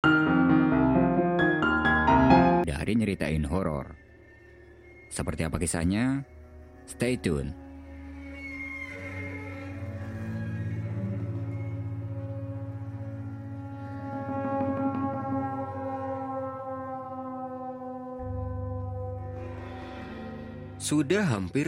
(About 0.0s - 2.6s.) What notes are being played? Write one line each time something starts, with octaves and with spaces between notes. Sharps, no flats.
D#3 F6
F2
D#3
C2
F3
F3
D#3 G#6
D#2 F6
D#2 G#6
C2 A#5
F3 G#5